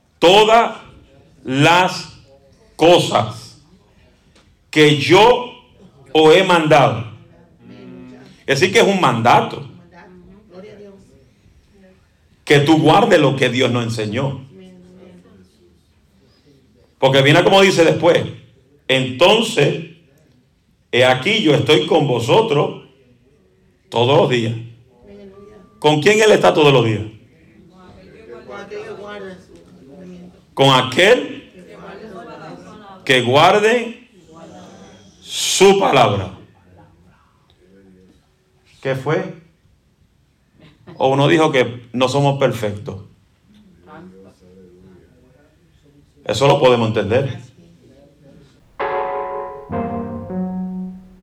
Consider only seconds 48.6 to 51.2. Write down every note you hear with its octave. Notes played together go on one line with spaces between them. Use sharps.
F#4 G#4 A4 C#5 B5 C6
E2 G2 A#3 C5
F#3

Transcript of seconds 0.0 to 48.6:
todas las cosas que yo os he mandado. Es decir, que es un mandato. Gloria a Dios. Que tú guardes lo que Dios nos enseñó. Porque viene como dice después. Entonces, he aquí yo estoy con vosotros todos los días. ¿Con quién Él está todos los días? Con aquel que guarde su palabra. ¿Qué fue? O uno dijo que no somos perfectos. Eso lo podemos entender.